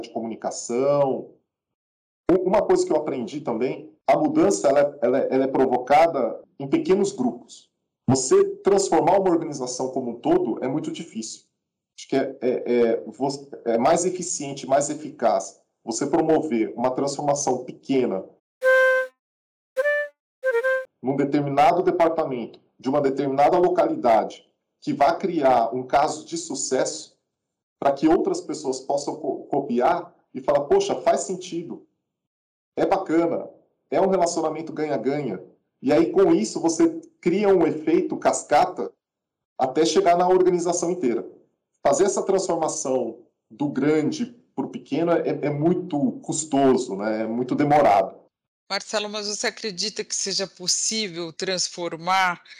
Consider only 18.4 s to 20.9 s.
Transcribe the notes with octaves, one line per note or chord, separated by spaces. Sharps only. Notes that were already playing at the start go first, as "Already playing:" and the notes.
C5
C5
D5
C5
A#4
C5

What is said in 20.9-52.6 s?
num determinado departamento, de uma determinada localidade, que vai criar um caso de sucesso para que outras pessoas possam co copiar e falar, poxa, faz sentido, é bacana, é um relacionamento ganha-ganha. E aí, com isso, você cria um efeito cascata até chegar na organização inteira. Fazer essa transformação do grande para o pequeno é, é, muito custoso, né? é muito demorado. Marcelo, mas você acredita que seja possível transformar